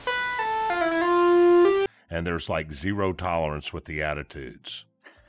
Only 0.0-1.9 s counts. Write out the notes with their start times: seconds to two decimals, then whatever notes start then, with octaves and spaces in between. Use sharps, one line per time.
0.07 B4
0.39 A4
0.70 F4
0.81 E4
0.91 E4
1.01 F4
1.65 G4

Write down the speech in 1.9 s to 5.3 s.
and there's like zero tolerance with the attitudes.